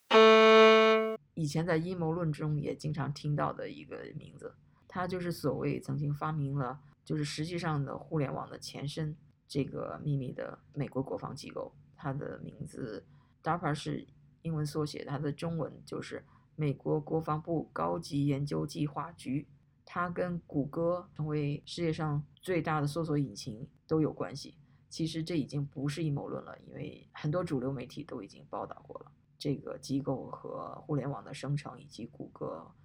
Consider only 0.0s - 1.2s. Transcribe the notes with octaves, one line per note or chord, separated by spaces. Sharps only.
A3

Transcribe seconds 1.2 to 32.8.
以前在阴谋论中也经常听到的一个名字，它就是所谓曾经发明了，就是实际上的互联网的前身。这个秘密的美国国防机构，它的名字 DARPA 是 英文缩写，它的中文就是美国国防部高级研究计划局。它跟谷歌成为世界上最大的搜索引擎都有关系。其实这已经不是阴谋论了，因为很多主流媒体都已经报道过了。这个机构和互联网的生成以及谷歌